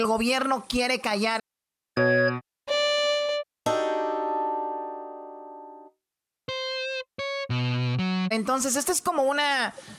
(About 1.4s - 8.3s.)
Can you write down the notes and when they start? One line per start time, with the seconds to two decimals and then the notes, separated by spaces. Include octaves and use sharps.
1.97 B2 C#5 G#6
2.68 D5
3.66 D4 D#4 F#4 G4 A4
6.49 C5
7.19 C#5
7.50 B2
7.99 F#3